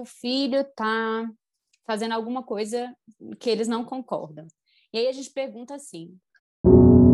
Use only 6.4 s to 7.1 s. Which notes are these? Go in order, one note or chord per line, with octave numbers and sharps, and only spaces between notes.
F#1 E2 B2 F#3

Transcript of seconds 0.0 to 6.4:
filho está fazendo alguma coisa que eles não concordam. E aí a gente pergunta assim: